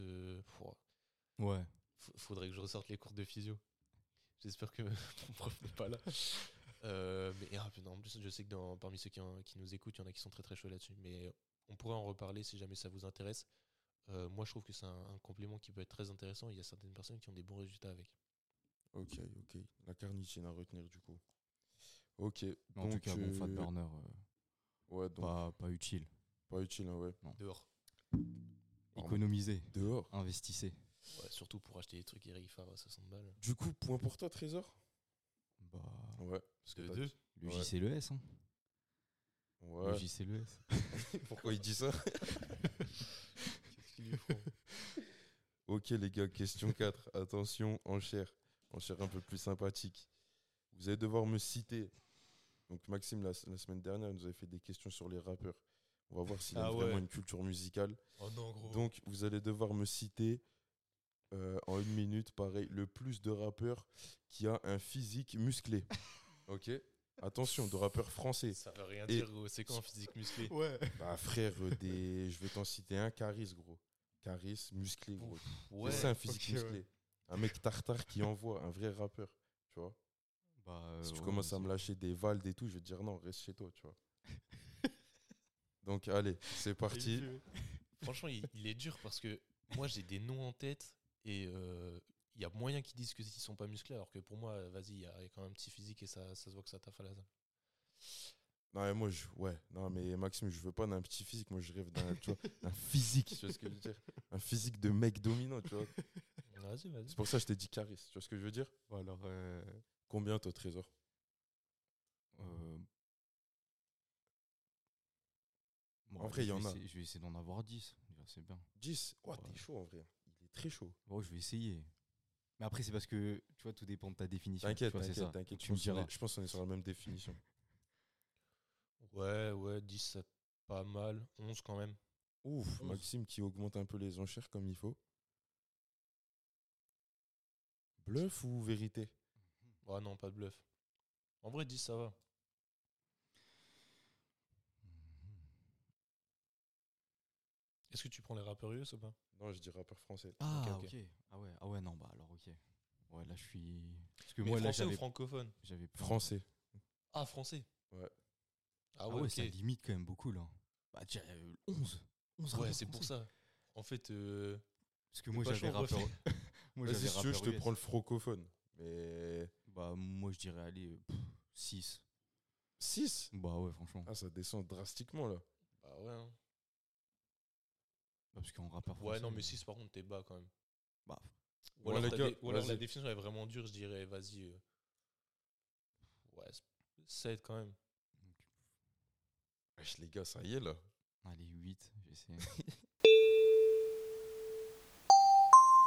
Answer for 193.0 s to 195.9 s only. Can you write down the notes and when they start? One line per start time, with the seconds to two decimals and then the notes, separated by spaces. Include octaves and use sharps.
193.05 A4
195.10 G5
195.53 C6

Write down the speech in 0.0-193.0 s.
euh, Ouais. Faudrait que je ressorte les cours de physio. J'espère que mon prof n'est pas là. Euh, mais ah, en plus, je sais que dans- parmi ceux qui, en- qui nous écoutent, il y en a qui sont très très chauds là-dessus. Mais on pourrait en reparler si jamais ça vous intéresse. Euh, moi, je trouve que c'est un, un complément qui peut être très intéressant. Il y a certaines personnes qui ont des bons résultats avec. Ok, ok. La carnitine à retenir du coup. Ok. Mais en donc, tout cas, bon, fat euh, burner, euh, Ouais, donc pas, pas utile. pas utile, hein, ouais. Dehors. Économisez, Dehors. investissez. Ouais, surtout pour acheter des trucs Eric Favre à 60 balles. Du coup, point pour toi, Trésor? Bah, Ouais. Parce que t'as deux. le Ouais. JCLES, hein. Le Ouais. JCLES. Pourquoi il dit ça? Qu'est-ce qu'il lui prend? Ok les gars, question 4. Attention, enchère. Enchère un peu plus sympathique. Vous allez devoir me citer. Donc Maxime, la, la semaine dernière, nous avait fait des questions sur les rappeurs. On va voir s'il a Ah vraiment ouais. une culture musicale. Oh non, gros. Donc vous allez devoir me citer euh, en une minute, pareil, le plus de rappeurs qui a un physique musclé. Ok? Attention, de rappeurs français. ça veut rien Et- dire, gros. C'est quoi un physique musclé? Ouais. Bah frère, euh, des... je vais t'en citer un, Caris, gros. Caris, musclé, gros. Ouais. c'est ça un physique ouais. musclé. Un mec tartare qui envoie, un vrai rappeur, tu vois. Bah, euh, si tu commences à me lâcher des valdes et tout, je vais te dire non, reste chez toi, tu vois. Donc allez, c'est parti. Franchement, il, il est dur parce que moi, j'ai des noms en tête et euh, il y a moyen qu'ils disent qu'ils sont pas musclés, alors que pour moi, vas-y, il y, a il y a quand même un petit physique et ça, ça se voit que ça taffe à la salle. Non, mais moi, je, ouais, non, mais Maxime, je veux pas d'un petit physique, moi je rêve d'un, physique, tu vois ce que je veux dire? Un physique de mec dominant, tu vois? Vas-y, vas-y. C'est pour ça que je t'ai dit Caris, tu vois ce que je veux dire? Bon, alors, euh, Combien toi, Trésor? Euh, bon, En vrai, il y je en vais a. essayer- je vais essayer d'en avoir 10. déjà, C'est bien. 10 Ouais, Ouais. t'es chaud en vrai. Il est très chaud. Bon, je vais essayer. Mais après, c'est parce que, tu vois, tout dépend de ta définition. T'inquiète, tu vois, c'est t'inquiète, ça. t'inquiète. Tu Je me pense qu'on diras. est- je pense qu'on est sur la même définition. Ouais, ouais, 10, c'est pas mal. 11 quand même. Ouf. Maxime qui augmente un peu les enchères comme il faut. Bluff ou vérité? Ouais, non, pas de bluff. En vrai, 10, ça va. Est-ce que tu prends les rappeurs US ou pas? Non, je dis rappeur français. Ah, ok. Ah ouais, ah ouais, non, bah alors, ok. Ouais, là, je suis. Parce que Mais moi, là, français ou francophone? j'avais pas- Français. Ah, français Ouais. Ah Ah ouais, ouais, ça limite quand même beaucoup, là. Bah, déjà, euh, 11. 11 Ouais, c'est pour ça. En fait, euh, Parce que moi, j'avais rappeur. moi, Vas-y, j'avais si tu veux, je te prends le francophone. Mais. Bah, moi, je dirais, allez, 6. 6 Bah ouais, franchement. Ah, ça descend drastiquement là. bah ouais. hein. Bah, parce qu'en rappeur Ouais, français, non, mais euh, 6 par contre, t'es bas quand même. Bah, Ou Ouais, alors, les t'as gars, des- ou alors la définition est vraiment dure, je dirais, vas-y. euh, Ouais, 7 quand même. Wesh, les gars, ça y est là. allez, 8, j'essaie.